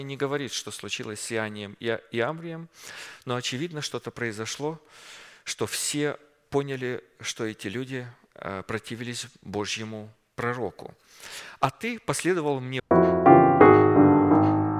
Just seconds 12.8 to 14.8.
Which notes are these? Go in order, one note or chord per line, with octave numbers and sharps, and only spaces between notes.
F2 E4 F#4
C#3 E3 F4 G4
G#1 F#4 G#4
G2 D3
G#1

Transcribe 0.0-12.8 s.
не говорит, что случилось с Ианием и Амрием, но очевидно, что-то произошло, что все поняли, что эти люди э, противились Божьему пророку. А ты последовал мне